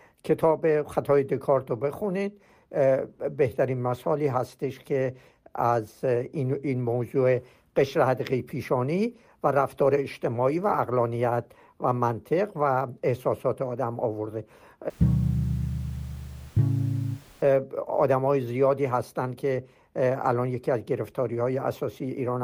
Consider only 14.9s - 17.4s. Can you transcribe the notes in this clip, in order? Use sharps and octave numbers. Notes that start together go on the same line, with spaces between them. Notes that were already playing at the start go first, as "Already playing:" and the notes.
D2 B2 D#3 F#3
A2 C#3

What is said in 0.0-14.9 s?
کتاب خطای دکارت رو بخونید. بهترین مثالی هستش که از این, این موضوع قشر حدقه پیشانی و رفتار اجتماعی و اقلانیت و منطق و احساسات آدم آورده.